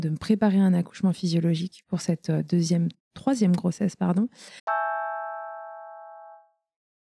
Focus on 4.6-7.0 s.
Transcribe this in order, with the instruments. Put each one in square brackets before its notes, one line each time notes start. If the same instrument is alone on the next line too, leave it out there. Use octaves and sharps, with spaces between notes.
[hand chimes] E5 G#5 A5 C#6 E6 G6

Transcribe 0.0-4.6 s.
de me préparer à un accouchement physiologique pour cette euh, deuxième troisième grossesse, pardon,